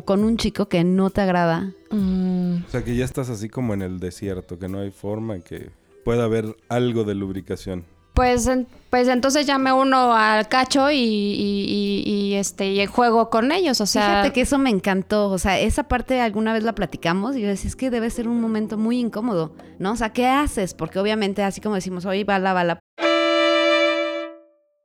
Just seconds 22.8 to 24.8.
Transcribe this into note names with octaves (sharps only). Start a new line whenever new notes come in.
E4 D5